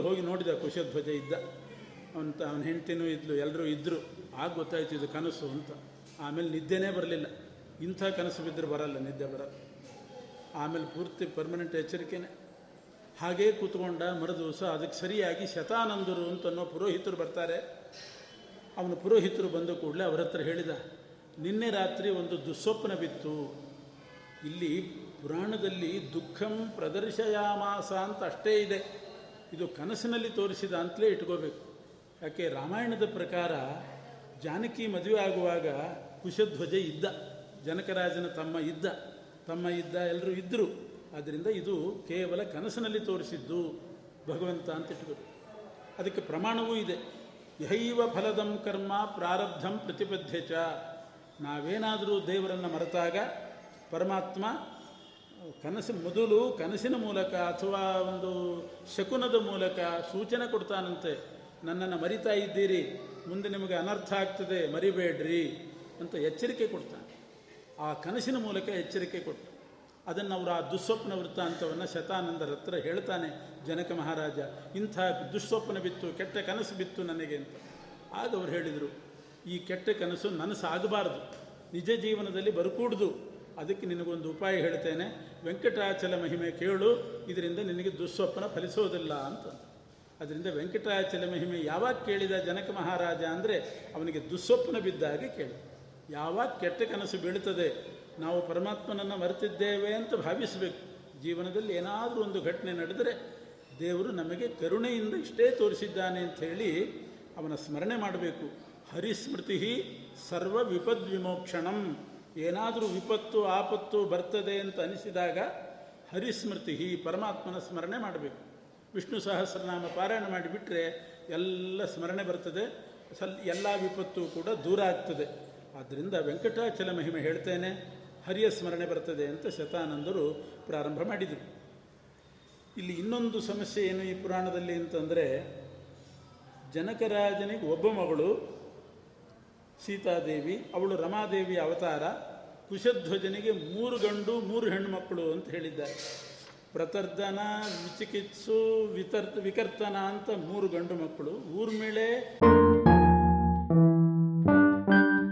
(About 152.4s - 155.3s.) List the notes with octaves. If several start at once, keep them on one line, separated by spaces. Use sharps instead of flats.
F2 A3 A#3 D4 A#4 C6
D#2 F3 A#3 G#5
E3
G2 D4
G3 D4 G6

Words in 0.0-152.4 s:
ಹೋಗಿ ನೋಡಿದ ಕುಶಧ್ವಜ ಇದ್ದ. ಅಂತ ಅವನ ಹೆಂಡ್ತಿನೂ ಇದ್ಲು ಎಲ್ಲರೂ ಇದ್ದರು ಆಗ ಗೊತ್ತಾಯ್ತು ಇದು ಕನಸು ಅಂತ. ಆಮೇಲೆ ನಿದ್ದೆನೇ ಬರಲಿಲ್ಲ. ಇಂಥ ಕನಸು ಬಿದ್ದರೂ ಬರಲ್ಲ, ನಿದ್ದೆ ಬರಲ್ಲ. ಆಮೇಲೆ ಪೂರ್ತಿ ಪರ್ಮನೆಂಟ್ ಎಚ್ಚರಿಕೆನೇ. ಹಾಗೇ ಕೂತ್ಕೊಂಡ ಮರುದಿವಸ ಅದಕ್ಕೆ ಸರಿಯಾಗಿ ಶತಾನಂದರು ಅಂತ ಅನ್ನೋ ಪುರೋಹಿತರು ಬರ್ತಾರೆ. ಅವನು ಪುರೋಹಿತರು ಬಂದ ಕೂಡಲೇ ಅವರ ಹತ್ರ ಹೇಳಿದ, ನಿನ್ನೆ ರಾತ್ರಿ ಒಂದು ದುಸ್ವಪ್ನ ಬಿತ್ತು. ಇಲ್ಲಿ ಪುರಾಣದಲ್ಲಿ ದುಃಖಂ ಪ್ರದರ್ಶಯಾಮಾಸ ಅಂತ ಅಷ್ಟೇ ಇದೆ. ಇದು ಕನಸಿನಲ್ಲಿ ತೋರಿಸಿದ ಅಂತಲೇ ಇಟ್ಕೋಬೇಕು. ಯಾಕೆ? ರಾಮಾಯಣದ ಪ್ರಕಾರ ಜಾನಕಿ ಮದುವೆ ಆಗುವಾಗ ಕುಶಧ್ವಜ ಇದ್ದ, ಜನಕರಾಜನ ತಮ್ಮ ಇದ್ದ ತಮ್ಮ ಇದ್ದ ಎಲ್ಲರೂ ಇದ್ದರು ಆದ್ದರಿಂದ ಇದು ಕೇವಲ ಕನಸಿನಲ್ಲಿ ತೋರಿಸಿದ್ದು ಭಗವಂತ ಅಂತ ಇಟ್ಕೋಬೇಕು. ಅದಕ್ಕೆ ಪ್ರಮಾಣವೂ ಇದೆ. ಯಹೈವ ಫಲದಂ ಕರ್ಮ ಪ್ರಾರಬ್ಧಂ ಪ್ರತಿಪದ್ಯ ಚ ನಾವೇನಾದರೂ ದೇವರನ್ನು ಮರೆತಾಗ ಪರಮಾತ್ಮ ಕನಸು ಮೊದಲು ಕನಸಿನ ಮೂಲಕ ಅಥವಾ ಒಂದು ಶಕುನದ ಮೂಲಕ ಸೂಚನೆ ಕೊಡ್ತಾನಂತೆ. ನನ್ನನ್ನು ಮರಿತಾ ಇದ್ದೀರಿ, ಮುಂದೆ ನಿಮಗೆ ಅನರ್ಥ ಆಗ್ತದೆ, ಮರಿಬೇಡ್ರಿ ಅಂತ ಎಚ್ಚರಿಕೆ ಕೊಡ್ತಾನೆ. ಆ ಕನಸಿನ ಮೂಲಕ ಎಚ್ಚರಿಕೆ ಕೊಟ್ಟು ಅದನ್ನು ಅವರು ಆ ದುಸ್ವಪ್ನ ವೃತ್ತಾಂತವನ್ನು ಶತಾನಂದರ ಹತ್ರ ಹೇಳ್ತಾನೆ ಜನಕ ಮಹಾರಾಜ, ಇಂಥ ದುಸ್ವಪ್ನ ಬಿತ್ತು, ಕೆಟ್ಟ ಕನಸು ಬಿತ್ತು ನನಗೆ ಅಂತ. ಆಗ ಅವರು ಹೇಳಿದರು, ಈ ಕೆಟ್ಟ ಕನಸು ನನಸಾಗಬಾರ್ದು, ನಿಜ ಜೀವನದಲ್ಲಿ ಬರಕೂಡ್ದು. ಅದಕ್ಕೆ ನಿನಗೊಂದು ಉಪಾಯ ಹೇಳ್ತೇನೆ. ವೆಂಕಟಾಚಲ ಮಹಿಮೆ ಕೇಳು, ಇದರಿಂದ ನಿನಗೆ ದುಸ್ವಪ್ನ ಫಲಿಸೋದಿಲ್ಲ ಅಂತ. ಅದರಿಂದ ವೆಂಕಟಾಚಲ ಮಹಿಮೆ ಯಾವಾಗ ಕೇಳಿದ ಜನಕ ಮಹಾರಾಜ ಅಂದರೆ ಅವನಿಗೆ ದುಸ್ವಪ್ನ ಬಿದ್ದಾಗ ಕೇಳಿ. ಯಾವಾಗ ಕೆಟ್ಟ ಕನಸು ಬೀಳುತ್ತದೆ, ನಾವು ಪರಮಾತ್ಮನನ್ನು ಮರೆತಿದ್ದೇವೆ ಅಂತ ಭಾವಿಸಬೇಕು. ಜೀವನದಲ್ಲಿ ಏನಾದರೂ ಒಂದು ಘಟನೆ ನಡೆದರೆ ದೇವರು ನಮಗೆ ಕರುಣೆಯಿಂದ ಇಷ್ಟೇ ತೋರಿಸಿದ್ದಾನೆ ಅಂತ ಹೇಳಿ ಅವನ ಸ್ಮರಣೆ ಮಾಡಬೇಕು. ಹರಿಸ್ಮೃತಿ ಸರ್ವ ವಿಪದ್ ವಿಮೋಕ್ಷಣಂ ಏನಾದರೂ ವಿಪತ್ತು, ಆಪತ್ತು ಬರ್ತದೆ ಅಂತ ಅನಿಸಿದಾಗ ಹರಿಸ್ಮೃತಿ ಪರಮಾತ್ಮನ ಸ್ಮರಣೆ ಮಾಡಬೇಕು. ವಿಷ್ಣು ಸಹಸ್ರನಾಮ ಪಾರಾಯಣ ಮಾಡಿಬಿಟ್ರೆ ಎಲ್ಲ ಸ್ಮರಣೆ ಬರ್ತದೆ, ಸಲ್ ಎಲ್ಲ ವಿಪತ್ತು ಕೂಡ ದೂರ ಆಗ್ತದೆ. ಆದ್ದರಿಂದ ವೆಂಕಟಾಚಲ ಮಹಿಮೆ ಹೇಳ್ತೇನೆ, ಹರಿಯ ಸ್ಮರಣೆ ಬರ್ತದೆ ಅಂತ ಶತಾನಂದರು ಪ್ರಾರಂಭ ಮಾಡಿದರು. ಇಲ್ಲಿ ಇನ್ನೊಂದು ಸಮಸ್ಯೆ ಏನು ಈ ಪುರಾಣದಲ್ಲಿ ಅಂತಂದರೆ, ಜನಕರಾಜನಿಗೆ ಒಬ್ಬ ಮಗಳು ಸೀತಾದೇವಿ, ಅವಳು ರಮಾದೇವಿ ಅವತಾರ, ಕುಶಧ್ವಜನಿಗೆ ಮೂರು ಗಂಡು, ಮೂರು ಹೆಣ್ಣು ಮಕ್ಕಳು ಅಂತ ಹೇಳಿದ್ದಾರೆ. ಪ್ರತರ್ದನ ವಿಚಿಕಿತ್ಸು ವಿತರ್ ವಿಕರ್ತನ ಅಂತ ಮೂರು ಗಂಡು ಮಕ್ಕಳು ಊರ್ಮಿಳೆ